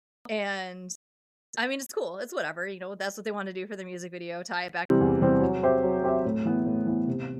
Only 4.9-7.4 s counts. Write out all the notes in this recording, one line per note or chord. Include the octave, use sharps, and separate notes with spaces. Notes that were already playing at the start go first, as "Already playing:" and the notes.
Already playing: C3 E3 G3 C4
E2
C3 E3 G3 C4
F#3
C4 G4 C5 E5
F#3
C4 G4 C5 E5
A2
E3 B3
A2
E3 B3
C3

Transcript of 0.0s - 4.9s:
And I mean it's cool. It's whatever. You know, that's what they want to do for the music video, tie it back